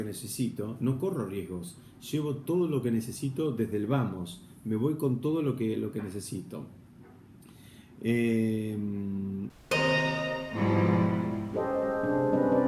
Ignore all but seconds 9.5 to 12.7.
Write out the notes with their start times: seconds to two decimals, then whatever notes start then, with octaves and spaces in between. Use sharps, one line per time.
9.71 D#2 C3 C5 D#5 A#5
10.53 G#2 B2 F3 G3 G#3 E4
11.53 C#4 G4 A4 C5 D#5
11.83 G#3
12.03 C3 G#3 D4 C5
12.33 G3 C4 C#4 G4 B4 D#5
12.52 C4 D#4 G4 B4 D5